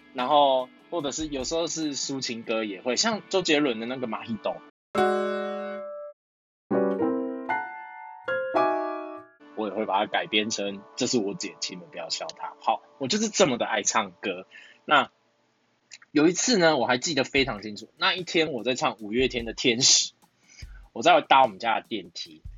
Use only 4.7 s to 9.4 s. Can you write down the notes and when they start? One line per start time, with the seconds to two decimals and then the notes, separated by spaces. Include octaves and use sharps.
4.95 G#3 F#4 D5 E6
6.71 G3 C#4 F#4 G4 B4 D5
6.99 C4 E4 A#4
7.49 F#5 A5 A#5 F#6 C7
8.28 C5 F6 G#6
8.54 D#4 F#4 E5 G#5 D6